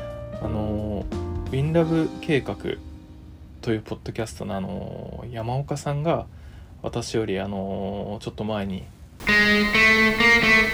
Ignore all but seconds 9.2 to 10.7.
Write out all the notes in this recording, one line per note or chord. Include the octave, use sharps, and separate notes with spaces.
G#3
A3
A#3
A3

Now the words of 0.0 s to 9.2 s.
あのウィンラブ計画というポッドキャストのあの山岡さんが私よりあのちょっと前に